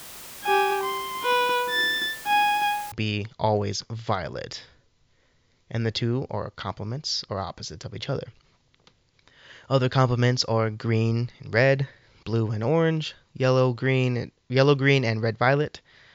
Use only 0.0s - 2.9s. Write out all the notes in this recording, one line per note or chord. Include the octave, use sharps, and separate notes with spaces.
G4 G#5
C6
B4
A6
G#5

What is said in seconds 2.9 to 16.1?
be always violet. And the two are complements or opposites of each other. Other complements are green and red, blue and orange, yellow, green, yellow, green, and red, violet,